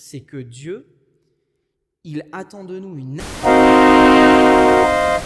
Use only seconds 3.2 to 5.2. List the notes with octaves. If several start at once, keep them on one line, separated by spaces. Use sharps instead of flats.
C4 D#4 F#4 A#4 C5 D#5 F5